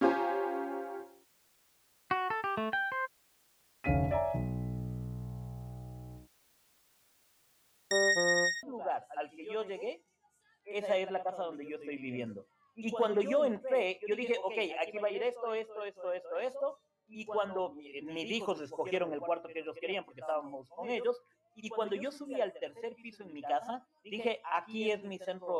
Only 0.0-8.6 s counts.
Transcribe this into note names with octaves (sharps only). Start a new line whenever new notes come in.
C#4 F4 G4 C5 G#5 A#5
F#4
A4
G4
A3
G5
C5
F1 D2 C#4 F5 B6 D#7
C#5 D5 E5 G#5 A#5
B1
G3 A#6
F3